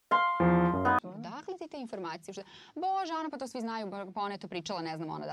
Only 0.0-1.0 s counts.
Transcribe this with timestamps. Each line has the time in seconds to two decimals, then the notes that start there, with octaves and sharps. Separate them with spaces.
0.11 F5 C6
0.40 E2 F3
0.73 F#2
0.85 B3 D#4